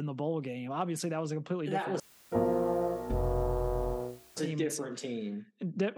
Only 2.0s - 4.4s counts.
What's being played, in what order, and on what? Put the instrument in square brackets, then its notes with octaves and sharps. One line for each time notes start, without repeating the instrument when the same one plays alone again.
[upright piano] B1 A#4 [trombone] F3
[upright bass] F1 D4 [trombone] B2